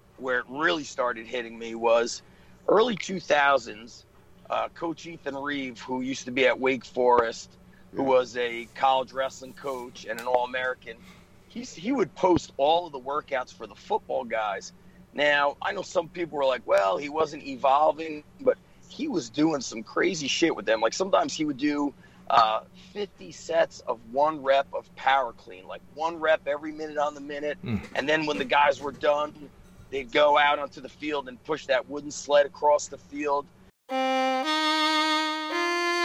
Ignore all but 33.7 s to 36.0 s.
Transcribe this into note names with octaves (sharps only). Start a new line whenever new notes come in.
C4
D#4
F4